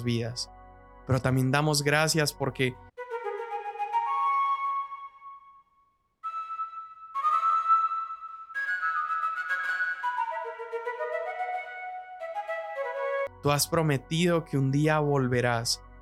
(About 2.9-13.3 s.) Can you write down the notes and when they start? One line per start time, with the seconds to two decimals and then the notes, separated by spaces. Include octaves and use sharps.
2.97 B4
3.10 A#4
3.24 G#4
3.37 A#4
3.51 G#5
3.64 G#5
3.78 G#5
3.93 A#5
4.06 C#6
6.24 E6
7.15 C#6
7.23 D#6
7.32 E6
8.55 G#6
8.67 F#6
8.81 E6
8.95 D#6
9.08 E6
9.22 E6
9.36 F#6
9.49 G#6
9.63 G#6
9.68 F#6
10.03 B5
10.17 A#5
10.31 E5
10.44 A#4
10.58 A#4
10.71 A#4
10.85 B4
10.99 D#5
11.12 E5
11.26 F#5
11.39 F#5
11.53 F#5
12.20 E5
12.35 G#5
12.48 E5
12.76 C#5
12.84 B4
12.94 C#5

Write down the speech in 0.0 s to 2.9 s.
vidas. Pero también damos gracias porque